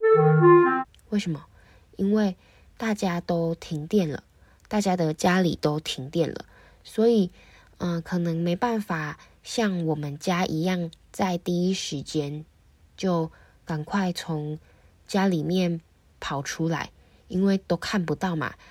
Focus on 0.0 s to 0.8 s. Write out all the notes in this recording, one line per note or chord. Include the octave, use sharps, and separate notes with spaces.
A4
D#3
F4
C4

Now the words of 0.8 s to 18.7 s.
为什么？因为大家都停电了，大家的家里都停电了，所以，嗯、可能没办法像我们家一样，在第一时间就赶快从家里面跑出来，因为都看不到嘛。